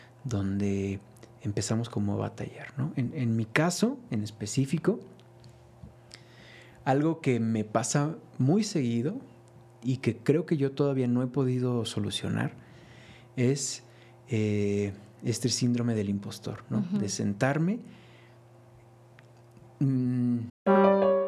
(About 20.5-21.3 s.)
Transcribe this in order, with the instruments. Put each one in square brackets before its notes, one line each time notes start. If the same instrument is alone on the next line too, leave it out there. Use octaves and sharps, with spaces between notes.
[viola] G3 [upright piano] C#5
[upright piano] D5
C#5